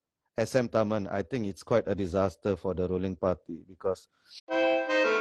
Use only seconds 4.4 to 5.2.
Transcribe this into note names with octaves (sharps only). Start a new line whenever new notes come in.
E4 C5 G5
D#4 C5
A3 B3 F6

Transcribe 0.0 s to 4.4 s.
SM Tharman, I think it's quite a disaster for the ruling party because